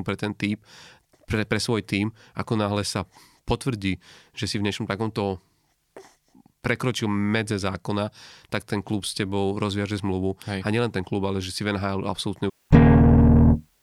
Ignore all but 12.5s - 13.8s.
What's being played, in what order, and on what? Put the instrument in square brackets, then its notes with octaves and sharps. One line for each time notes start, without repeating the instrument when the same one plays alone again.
[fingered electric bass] D#1 D#2 C#3 A#3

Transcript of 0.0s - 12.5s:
pre ten typ, pre, pre svoj tým, ako náhle sa potvrdí, že si v niečom takomto prekročil medze zákona, tak ten klub s tebou rozviaže zmluvu. Hej. A nielen ten klub, ale že si v NHL absolútne